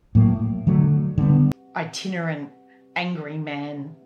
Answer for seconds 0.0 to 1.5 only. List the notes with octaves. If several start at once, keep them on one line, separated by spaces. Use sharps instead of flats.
A2 F#3 A#3
D3 F#3 A3
D3 G3 B3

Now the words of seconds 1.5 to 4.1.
itinerant, angry man.